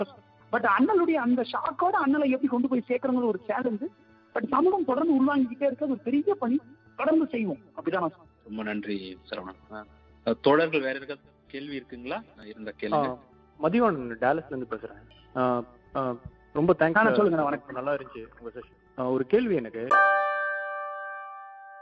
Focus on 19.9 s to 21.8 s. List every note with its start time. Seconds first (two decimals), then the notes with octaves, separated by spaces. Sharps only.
19.91 D5 G5